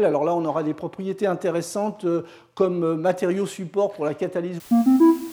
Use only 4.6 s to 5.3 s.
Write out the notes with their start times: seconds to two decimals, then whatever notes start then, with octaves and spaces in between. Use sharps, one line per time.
4.71 A#3
4.86 C4
5.00 E4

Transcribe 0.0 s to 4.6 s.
Alors là, on aura des propriétés intéressantes euh, comme euh, matériaux support pour la catalyse